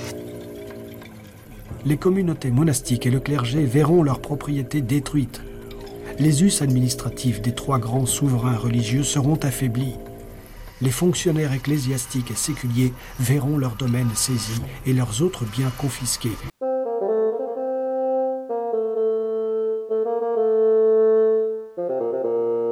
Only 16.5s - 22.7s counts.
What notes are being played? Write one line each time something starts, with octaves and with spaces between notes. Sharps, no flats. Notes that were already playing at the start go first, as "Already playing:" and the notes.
C4
A#3
G3
A3
A#3
C4
A#3
C4
A#3
A3
A3
A3
A#3
A#3
A3
F3
C3
A#2
C3
A#2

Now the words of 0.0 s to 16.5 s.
Les communautés monastiques et le clergé verront leurs propriétés détruites. Les us administratifs des trois grands souverains religieux seront affaiblis. Les fonctionnaires ecclésiastiques et séculiers verront leurs domaines saisis et leurs autres biens confisqués.